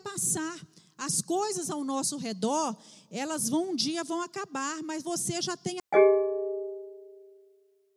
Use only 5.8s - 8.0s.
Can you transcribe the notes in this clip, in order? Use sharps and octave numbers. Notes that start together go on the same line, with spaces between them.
G4 G#4 D#5 G#5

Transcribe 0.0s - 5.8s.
passar. As coisas ao nosso redor, elas vão um dia vão acabar, mas você já tem